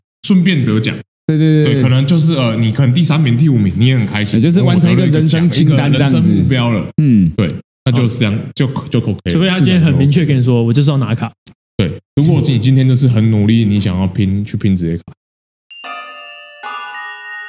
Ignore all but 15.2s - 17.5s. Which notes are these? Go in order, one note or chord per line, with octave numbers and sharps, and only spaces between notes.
F7
D5 F5 D#6 A6 E7 F#7
G#4 B5 D6 D#6 F#6
A#6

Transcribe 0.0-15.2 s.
顺便得奖。对对对，可能就是呃，你可能第三名、第五名，你也很开心，就是完成一个人生清单、人生目标了。嗯，对，那就是这样，就就 OK。除非他今天很明确跟你说，我就是要拿卡。对，如果你今天就是很努力，你想要拼去拼职业卡。